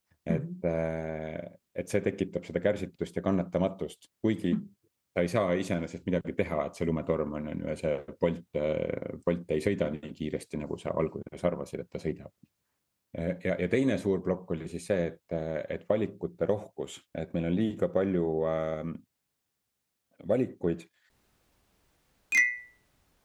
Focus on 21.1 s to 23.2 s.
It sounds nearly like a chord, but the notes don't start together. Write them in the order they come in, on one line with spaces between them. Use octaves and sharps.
D#7 C7 B6